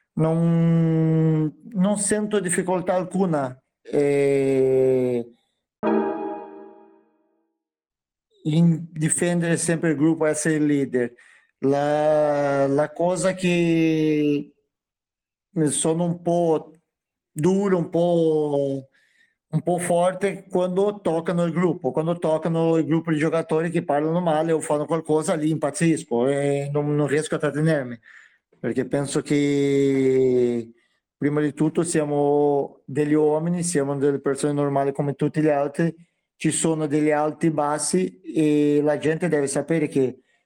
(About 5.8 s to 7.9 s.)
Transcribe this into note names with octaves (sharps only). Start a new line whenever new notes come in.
A3 D#4 E4 G4 A#4 G#5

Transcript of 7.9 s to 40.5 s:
in difendere sempre il gruppo, essere leader. La, la cosa che sono un po' duro, un po', un po' forte quando toccano il gruppo, quando toccano il gruppo di giocatori che parlano male o fanno qualcosa, lì impazzisco e non, non riesco a trattenermi, perché penso che prima di tutto siamo degli uomini, siamo delle persone normali come tutti gli altri, ci sono degli alti e bassi e la gente deve sapere che